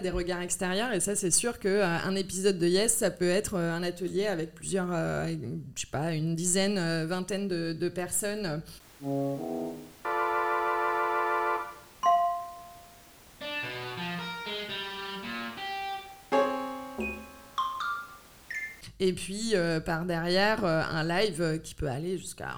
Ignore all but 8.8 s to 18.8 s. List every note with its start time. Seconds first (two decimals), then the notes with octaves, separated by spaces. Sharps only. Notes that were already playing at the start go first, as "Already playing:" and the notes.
9.01 C#3
9.37 E2 D#3 B3
10.05 F4 A4 B4 D5
12.03 F5 C6
13.41 D4
13.63 B2
13.97 F3
14.19 A#4
14.46 G#3
14.69 G3
15.23 A#2
15.58 G4
16.32 C4 G#4 C#5
16.98 D2 D#7
17.58 C6
17.80 D6 F6
18.51 A6 C7